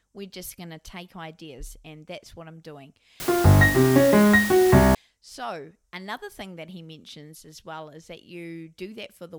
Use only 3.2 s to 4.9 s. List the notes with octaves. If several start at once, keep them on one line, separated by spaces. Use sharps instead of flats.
F4
G1
A#6
C3
C#4
G#3
A#6
F#4
C2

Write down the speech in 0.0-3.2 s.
We're just going to take ideas, and that's what I'm doing.